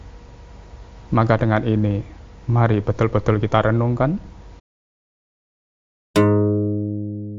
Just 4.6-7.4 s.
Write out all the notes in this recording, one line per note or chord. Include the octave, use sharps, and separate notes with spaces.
G#2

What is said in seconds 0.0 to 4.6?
Maka dengan ini, mari betul-betul kita renungkan